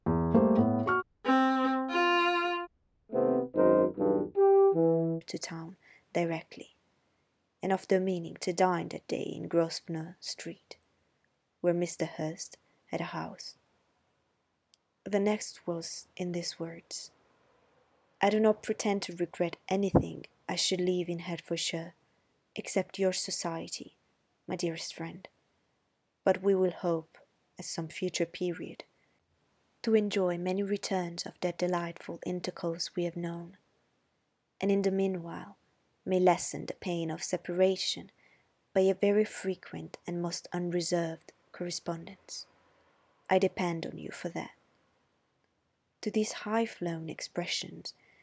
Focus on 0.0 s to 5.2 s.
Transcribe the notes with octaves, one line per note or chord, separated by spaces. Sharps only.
E2
G3 A3 A#3 C5
A2 B3
F#4 C#6 F6
C4
F4
D#2 C3 A3 B3 C4
G#1 F#2 D#4 A#4 C5
B1 E2 G2
G4
E3